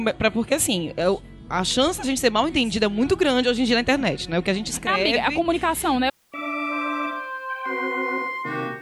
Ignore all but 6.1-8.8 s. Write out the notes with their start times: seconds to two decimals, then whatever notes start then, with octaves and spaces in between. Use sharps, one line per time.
6.34 D4 E5 D6
6.71 C5
7.49 G5
7.66 C4 F#4 B4 C6
8.45 C3 D#3 A#3 F#4 G4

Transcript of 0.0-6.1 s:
pra, porque assim, eu- a chance da gente ser mal entendida é muito grande hoje em dia na internet, né? O que a gente escreve. Amiga, a comunicação, né?